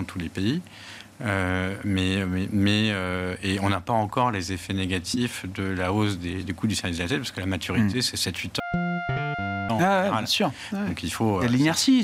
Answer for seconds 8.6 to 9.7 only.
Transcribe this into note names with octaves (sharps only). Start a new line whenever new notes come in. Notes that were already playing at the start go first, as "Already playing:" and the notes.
Already playing: F5
F3
C3
D3
G2